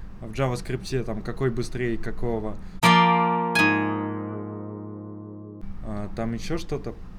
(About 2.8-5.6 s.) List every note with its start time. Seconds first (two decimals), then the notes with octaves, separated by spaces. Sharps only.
2.83 F3 A#3 D5 F5 C6
3.55 G#2 G#5